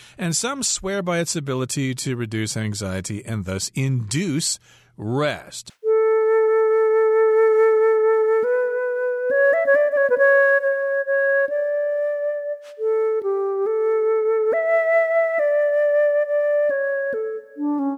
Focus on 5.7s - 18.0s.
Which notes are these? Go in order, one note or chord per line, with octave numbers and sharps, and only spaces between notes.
A4
B4
C#5
E5
C#5
D5
D5
C#5
B4
C#5
C#5
C#5
D5
A4
G4
A4
E5
D5
D5
C#5
A4
D4
C#4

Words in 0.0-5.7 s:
And some swear by its ability to reduce anxiety and thus induce rest.